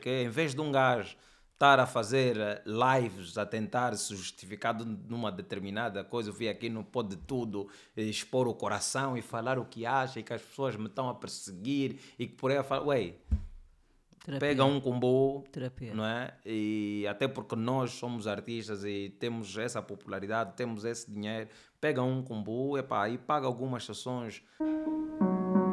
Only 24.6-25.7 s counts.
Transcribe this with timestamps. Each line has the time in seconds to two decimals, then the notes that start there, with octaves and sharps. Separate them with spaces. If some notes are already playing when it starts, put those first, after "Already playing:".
Already playing: D#4
24.86 D#4
25.21 F#3
25.55 F#3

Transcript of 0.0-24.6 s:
o quê. Em vez de um gajo estar a fazer eh, lives, a tentar se justificar numa determinada coisa, eu vi aqui no Pode Tudo expor o coração e falar o que acha e que as pessoas me estão a perseguir e que por aí eu falo, ué, Terapia. pega um combo, Terapia. não é? E até porque nós somos artistas e temos essa popularidade, temos esse dinheiro, pega um combo epá, e paga algumas sessões